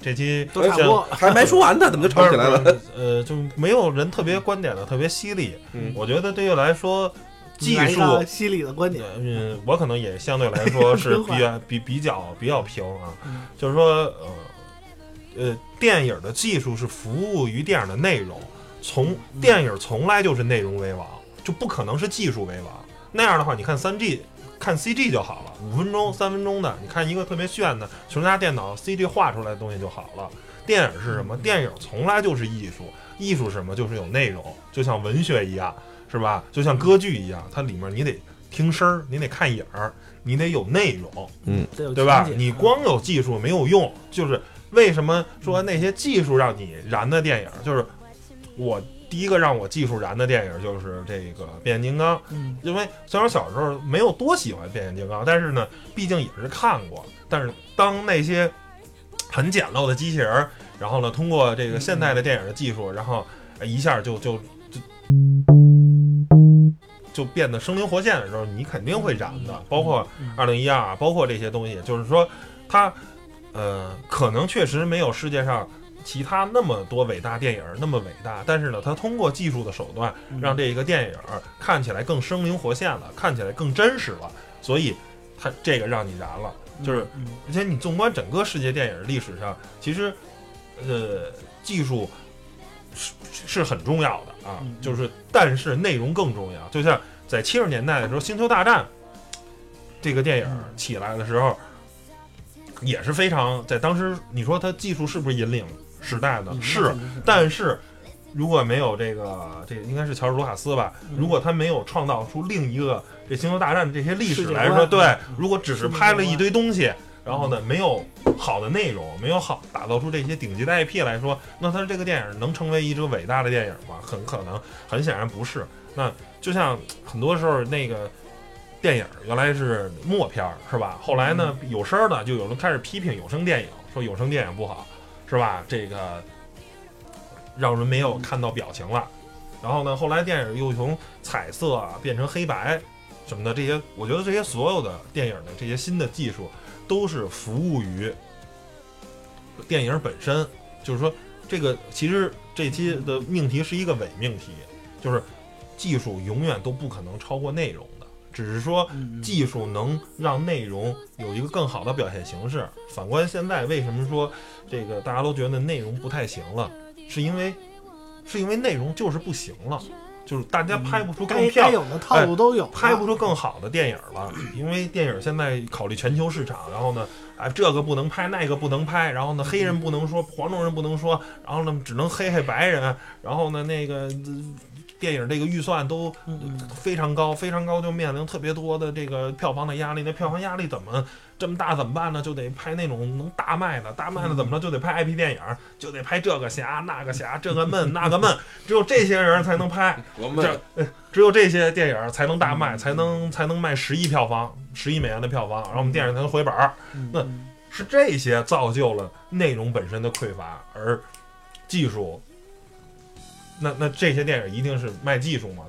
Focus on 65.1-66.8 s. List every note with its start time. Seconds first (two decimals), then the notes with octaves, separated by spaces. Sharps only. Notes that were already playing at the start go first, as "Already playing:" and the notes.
Already playing: C#3
65.49 D3
66.31 D#3